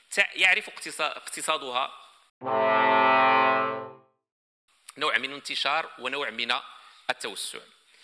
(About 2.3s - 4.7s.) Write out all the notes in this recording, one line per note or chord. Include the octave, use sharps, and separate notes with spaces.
A2 C3